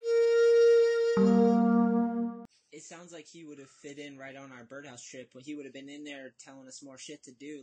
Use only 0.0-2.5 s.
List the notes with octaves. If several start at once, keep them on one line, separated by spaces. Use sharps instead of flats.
A#4
G3 A#3